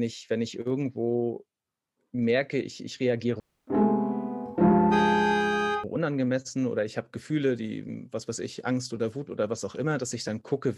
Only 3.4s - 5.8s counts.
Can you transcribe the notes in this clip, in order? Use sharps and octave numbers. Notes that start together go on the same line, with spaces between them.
C3 G#3 A3 B3
C#2 G2 F3 A5
G#4 G5 D#6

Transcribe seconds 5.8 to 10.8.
unangemessen oder ich habe Gefühle, die, was weiß ich, Angst oder Wut oder was auch immer, dass ich dann gucke,